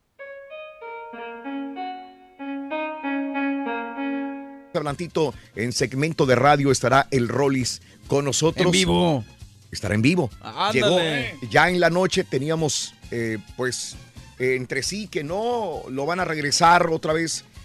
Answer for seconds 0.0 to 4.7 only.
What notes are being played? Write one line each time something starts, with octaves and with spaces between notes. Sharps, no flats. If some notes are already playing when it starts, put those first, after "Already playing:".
C#5
D#5
A#4
A#3
C#4
F#4
C#4
D#4
C#4
C#4
A#3
C#4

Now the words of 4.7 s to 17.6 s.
adelantito en segmento de radio estará el Rollis con nosotros. En vivo. Estará en vivo. Ándale. Llegó ya en la noche, teníamos eh, pues eh, entre sí que no lo van a regresar otra vez